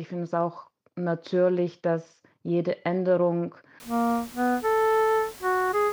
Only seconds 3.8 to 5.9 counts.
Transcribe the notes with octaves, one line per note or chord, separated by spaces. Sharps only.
A#3
B3
A4
F#4
G#4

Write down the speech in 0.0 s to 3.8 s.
Ich finde es auch natürlich, dass jede Änderung